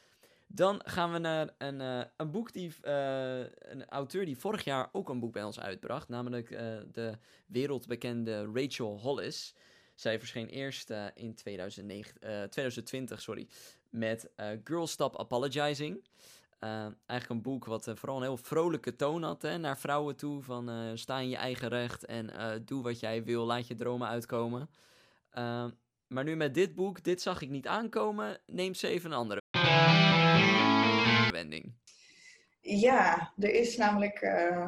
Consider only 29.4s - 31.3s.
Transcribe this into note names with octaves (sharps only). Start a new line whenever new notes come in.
F3
D3 E3
E3 G3
E3 F3
A2 G3
C#4
A#3
A#2 A3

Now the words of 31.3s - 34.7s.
wending. Ja, er is namelijk